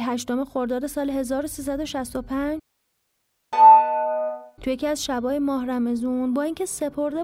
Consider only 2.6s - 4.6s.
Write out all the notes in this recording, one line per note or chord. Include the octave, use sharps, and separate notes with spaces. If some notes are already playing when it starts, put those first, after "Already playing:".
B3 D#5 F#5 A5